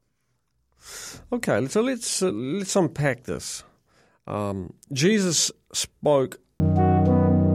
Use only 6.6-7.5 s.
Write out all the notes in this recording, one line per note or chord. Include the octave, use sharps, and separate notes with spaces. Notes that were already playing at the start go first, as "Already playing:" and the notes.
Already playing: F#2 D#3
F#4
B3